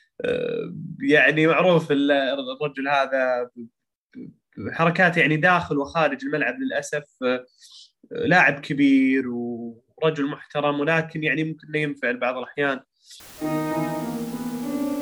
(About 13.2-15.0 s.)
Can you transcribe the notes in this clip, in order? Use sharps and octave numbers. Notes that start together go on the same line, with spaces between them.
D#3 D#4
E3
A#3
B3
C#4 D4
C4
C#4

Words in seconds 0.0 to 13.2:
يعني معروف الرجل هذا حركات يعني داخل وخارج الملعب للأسف لاعب كبير ورجل محترم ولكن يعني ممكن ينفعل بعض الأحيان.